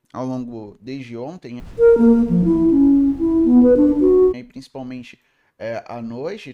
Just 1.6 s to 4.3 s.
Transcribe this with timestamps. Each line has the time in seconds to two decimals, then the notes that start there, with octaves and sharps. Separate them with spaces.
1.79 A#4
1.98 A#3
2.30 F3
2.45 E4
2.71 C#4
3.19 E4
3.45 B3
3.63 B4
3.77 D4
4.01 F#4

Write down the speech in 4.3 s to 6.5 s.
aí principalmente é, à noite,